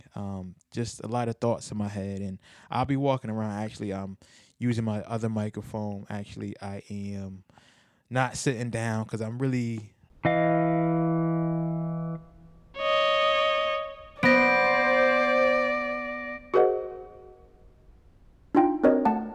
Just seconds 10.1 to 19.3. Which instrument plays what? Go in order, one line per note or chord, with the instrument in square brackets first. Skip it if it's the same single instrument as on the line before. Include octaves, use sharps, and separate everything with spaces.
[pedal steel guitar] E3 D#5 F5
[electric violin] C#5 D#5
[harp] B3 [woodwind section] C5 [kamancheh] D5 [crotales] A#6 D7
[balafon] F#4 G#4 A#4 C5 D#5 F#5
[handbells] D4 D#4 F4 G5
C4 D4 F#4 A#4 C#5 D#5
A3 F#5 A5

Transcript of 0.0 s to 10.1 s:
Um, just a lot of thoughts in my head, and I'll be walking around. Actually, I'm using my other microphone. Actually, I am not sitting down because I'm really